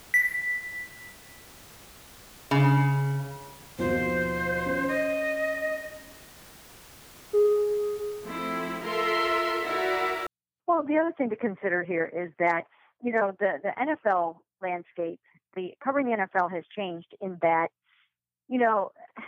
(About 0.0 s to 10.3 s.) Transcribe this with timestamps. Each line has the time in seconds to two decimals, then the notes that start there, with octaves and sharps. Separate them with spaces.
0.14 B6
2.51 C#3
3.79 D#2 B2 F3 C5
4.66 C#4
4.88 D#5
7.33 G#4
8.22 F3 A3 C4 E4
8.81 F4 A4 A#4 E5 C6
9.65 E4 F#4 A#4 D5 E5 F#5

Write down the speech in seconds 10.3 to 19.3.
Well, the other thing to consider here is that, you know, the, the NFL landscape, the covering the NFL has changed in that, you know,